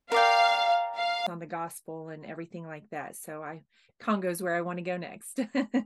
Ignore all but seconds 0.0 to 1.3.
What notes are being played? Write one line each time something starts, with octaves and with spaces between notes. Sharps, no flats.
A#4 D5 F5 G5
F5